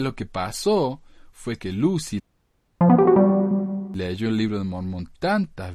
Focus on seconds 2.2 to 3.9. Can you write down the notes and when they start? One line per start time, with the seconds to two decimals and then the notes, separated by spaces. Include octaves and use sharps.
2.81 F3
2.90 B3
2.98 G4
3.07 F#4
3.16 G3